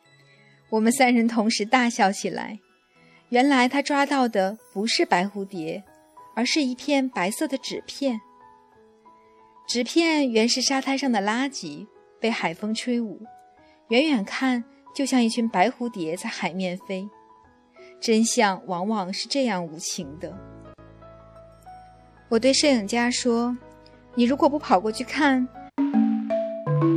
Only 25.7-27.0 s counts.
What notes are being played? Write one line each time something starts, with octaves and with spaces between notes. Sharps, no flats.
C#4
A3
E5
D3
E4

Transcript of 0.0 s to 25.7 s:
我们三人同时大笑起来。原来他抓到的不是白蝴蝶，而是一片白色的纸片。纸片原是沙滩上的垃圾，被海风吹舞，远远看。就像一群白蝴蝶在海面飞，真相往往是这样无情的。我对摄影家说：“你如果不跑过去看，